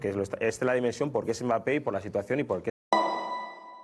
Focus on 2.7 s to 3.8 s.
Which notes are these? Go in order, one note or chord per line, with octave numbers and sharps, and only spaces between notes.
B5